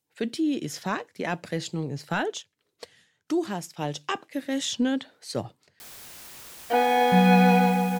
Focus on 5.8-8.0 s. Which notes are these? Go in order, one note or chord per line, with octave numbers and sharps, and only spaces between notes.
B3 G#5
F#3